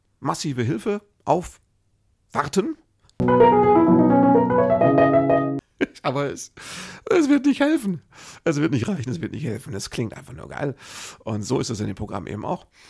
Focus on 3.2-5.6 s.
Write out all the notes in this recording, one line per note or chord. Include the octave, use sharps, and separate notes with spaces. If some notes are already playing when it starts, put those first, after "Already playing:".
Already playing: B2 F#3
B4
A#4
G#4
G#4
E4
B2 F#3 E4
D#4
C#4
C#4
A#4
B4
C#5
E5
C#3 E3 D#5
D#5
E5
D#5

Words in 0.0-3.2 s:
massive Hilfe aufwarten.